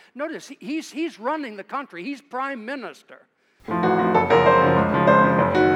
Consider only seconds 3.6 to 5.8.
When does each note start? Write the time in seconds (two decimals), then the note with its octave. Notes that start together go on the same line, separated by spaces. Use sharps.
3.68 A2 F3
3.83 A1 F#4
3.99 A2 F3 F#4
4.15 F#1 A4
4.30 F#2 C#3 F3 A#4
4.45 F#1 C5
4.61 F#2 C#3 F3
4.76 C#2
4.92 C#3 F3
5.07 C#2 C5
5.23 C#3 F3
5.38 F#1
5.55 D#3 F#4